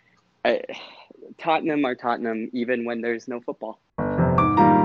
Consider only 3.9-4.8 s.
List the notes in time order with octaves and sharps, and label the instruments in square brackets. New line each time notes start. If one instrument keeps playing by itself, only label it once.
[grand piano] G1
F2 C3
G#2 D6
D#3 G3 A#3 F4 A#5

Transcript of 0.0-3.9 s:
I, Tottenham are Tottenham even when there's no football.